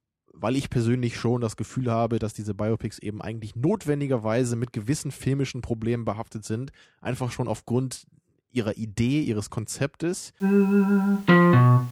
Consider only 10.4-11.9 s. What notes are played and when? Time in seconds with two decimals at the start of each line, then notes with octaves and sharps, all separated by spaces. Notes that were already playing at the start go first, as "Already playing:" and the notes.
Already playing: G3
11.29 F3
11.53 B2